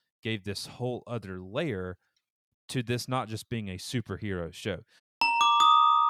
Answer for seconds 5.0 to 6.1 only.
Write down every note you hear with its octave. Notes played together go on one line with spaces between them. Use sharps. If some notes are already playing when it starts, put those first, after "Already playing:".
A#5
D6
D#6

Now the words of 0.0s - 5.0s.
gave this whole other layer to this not just being a superhero show.